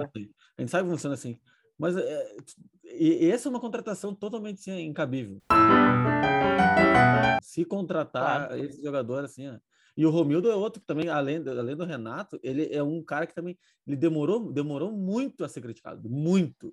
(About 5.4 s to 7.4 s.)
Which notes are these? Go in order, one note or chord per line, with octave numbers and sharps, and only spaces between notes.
A2 E6
G3 B3 D4
B2
A3 D4
C#3 G5
G3 C#4
G2 F#5
E3 G3 C#4 E5
B2 F#5
A3 C#4
G5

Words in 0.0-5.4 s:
Assim. A gente sabe que funciona assim. Mas é, e, essa é uma contratação totalmente assim, incabível.